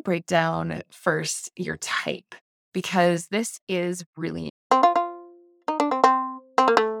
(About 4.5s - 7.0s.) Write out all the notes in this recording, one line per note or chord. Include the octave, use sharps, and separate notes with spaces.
C4
F4
F4
D#4
D4
C4
C4
C4
A#3
A3